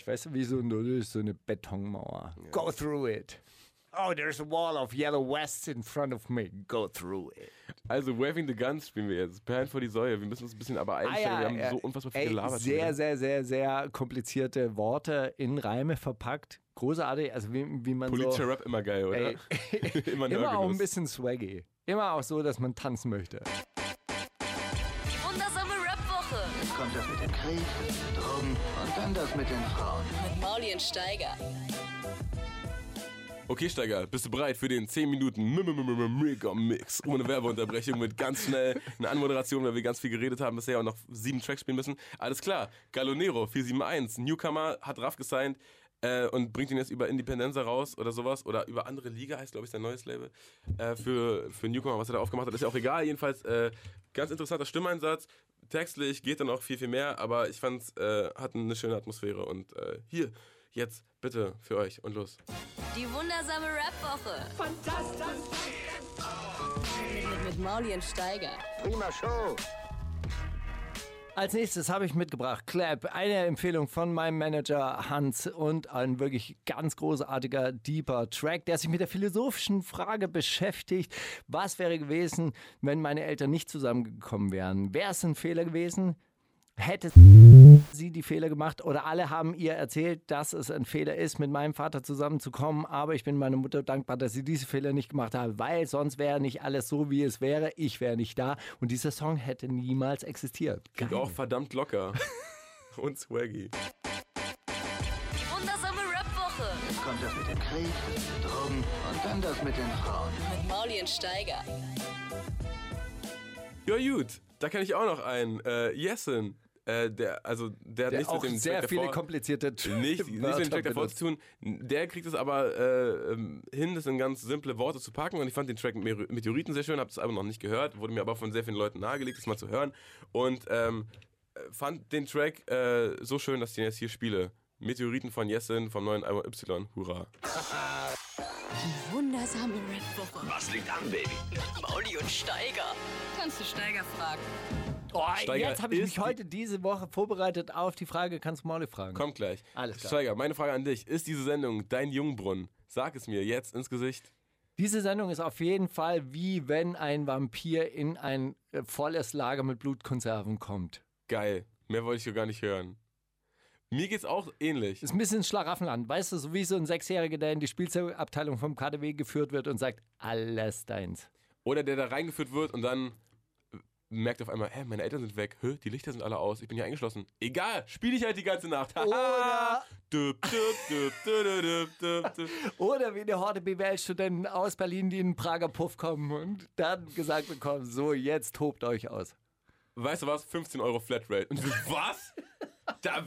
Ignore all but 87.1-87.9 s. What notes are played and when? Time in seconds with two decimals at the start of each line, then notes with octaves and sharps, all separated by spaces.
87.16 F2
87.25 G2
87.34 A2
87.43 A#2
87.52 C3
87.65 D3